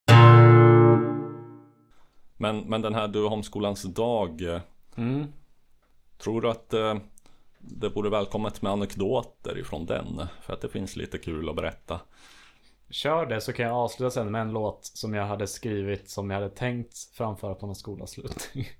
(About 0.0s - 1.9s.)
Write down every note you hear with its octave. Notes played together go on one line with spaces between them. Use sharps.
A#2 D3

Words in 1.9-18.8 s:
men, men den här Duveholmsskolans dag Mm. Tror du att det vore välkommet med anekdoter ifrån den? För att det finns lite kul att berätta. Kör det så kan jag avsluta sen med en låt som jag hade skrivit som jag hade tänkt framföra på någon skolavslutning.